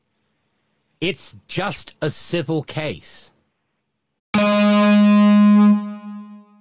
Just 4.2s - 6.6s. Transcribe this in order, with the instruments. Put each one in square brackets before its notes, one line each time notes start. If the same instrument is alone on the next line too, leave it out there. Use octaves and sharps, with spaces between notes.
[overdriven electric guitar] G#3 D#5